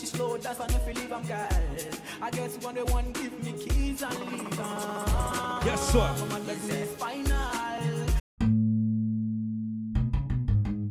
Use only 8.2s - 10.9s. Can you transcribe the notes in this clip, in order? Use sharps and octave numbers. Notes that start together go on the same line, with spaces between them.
A2
B2
C#3
B2
G#2
G#2